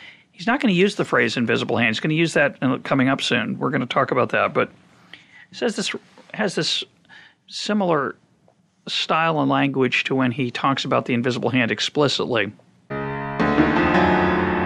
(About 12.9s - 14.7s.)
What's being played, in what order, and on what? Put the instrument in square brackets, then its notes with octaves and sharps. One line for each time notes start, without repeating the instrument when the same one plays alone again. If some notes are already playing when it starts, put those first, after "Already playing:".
Already playing: [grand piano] C#2 C#3
D2 D3
D#2 D#3
F2 F3
F#2 F#3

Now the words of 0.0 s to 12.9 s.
He's not going to use the phrase invisible hand. He's going to use that coming up soon. We're going to talk about that. But he says this has this similar style and language to when he talks about the invisible hand explicitly.